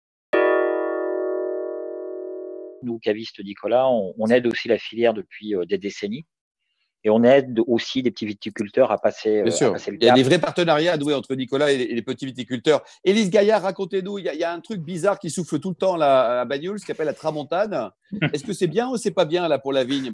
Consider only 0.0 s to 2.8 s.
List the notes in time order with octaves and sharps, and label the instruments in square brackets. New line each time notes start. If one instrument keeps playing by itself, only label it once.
[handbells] E4 F#4 G#4 A#4 D5 D#5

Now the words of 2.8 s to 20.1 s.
Nous, cavistes Nicolas, on, on aide aussi la filière depuis des décennies et on aide aussi des petits viticulteurs à passer, Bien sûr. Il y a des vrais partenariats à entre Nicolas et les, petits viticulteurs. Élise Gaillard, racontez-nous, il, y, a un truc bizarre qui souffle tout le temps là, à Bagnoul, ce qu'on appelle la tramontane. Est-ce que c'est bien ou c'est pas bien là pour la vigne?